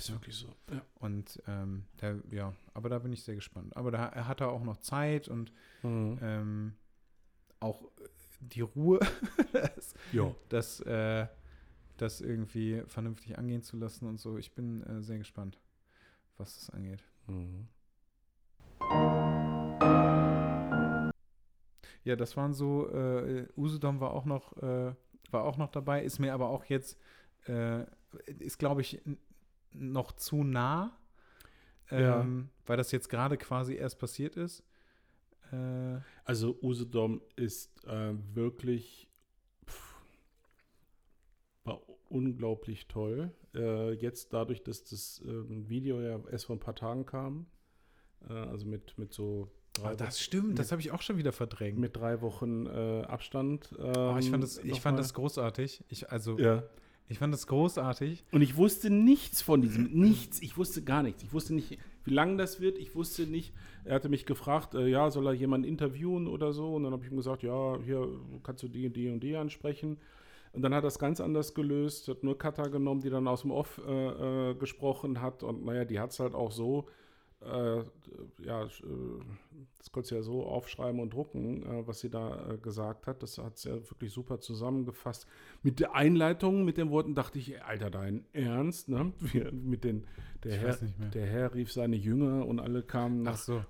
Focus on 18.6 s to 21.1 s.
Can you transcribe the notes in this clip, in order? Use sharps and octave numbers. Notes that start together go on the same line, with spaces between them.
C6
D#2 D#3 A#3 D#4 A#5
D#2 D#3 C4 D#4 D#6
D#2 D#3 A#3 F6